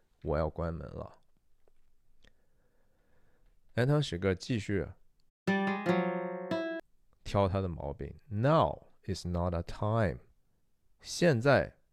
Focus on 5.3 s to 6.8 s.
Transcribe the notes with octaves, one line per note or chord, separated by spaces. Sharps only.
G3 D5
G#3
F3 F#3
E4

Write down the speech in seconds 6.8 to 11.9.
挑他的毛病。Now is not a time，现在